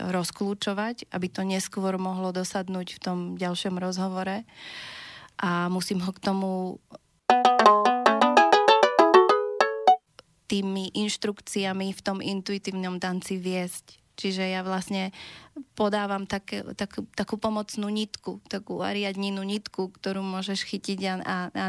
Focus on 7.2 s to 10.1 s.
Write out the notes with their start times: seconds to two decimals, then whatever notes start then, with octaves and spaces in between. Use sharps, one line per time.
7.30 B3
7.45 B3
7.59 A3
7.66 G#3
7.85 B3
8.06 A3 C#4
8.21 B3 D4
8.37 E4 G#4
8.52 G#4 B4
8.68 A4 C#5
8.83 B4 D5
8.99 E4 G#4
9.14 F#4 A4
9.29 G#4 B4
9.60 A4 C#5
9.87 F#5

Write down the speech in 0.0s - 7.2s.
rozklúčovať, aby to neskôr mohlo dosadnúť v tom ďalšom rozhovore. A musím ho k tomu